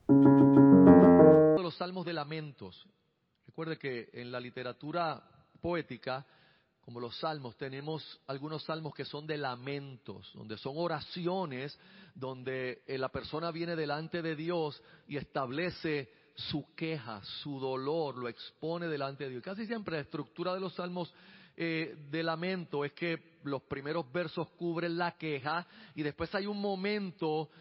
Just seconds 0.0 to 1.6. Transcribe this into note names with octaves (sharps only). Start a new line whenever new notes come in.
C#3
C#3
C#3
C#3
F#2
F2
F2
D#3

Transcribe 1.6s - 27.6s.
de los salmos de lamentos. Recuerde que en la literatura poética, como los salmos, tenemos algunos salmos que son de lamentos, donde son oraciones, donde eh, la persona viene delante de Dios y establece su queja, su dolor, lo expone delante de Dios. Casi siempre la estructura de los salmos eh, de lamento es que los primeros versos cubren la queja y después hay un momento